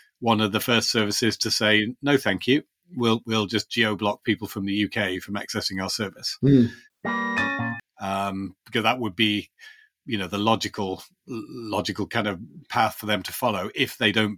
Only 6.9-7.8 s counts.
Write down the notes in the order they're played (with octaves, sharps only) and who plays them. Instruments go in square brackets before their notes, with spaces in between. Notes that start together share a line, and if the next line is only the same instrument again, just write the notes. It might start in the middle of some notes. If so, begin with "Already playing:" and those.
[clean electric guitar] G3 A#3 B4 [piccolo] A#6
[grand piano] C#4 A6 D#7
[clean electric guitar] A#2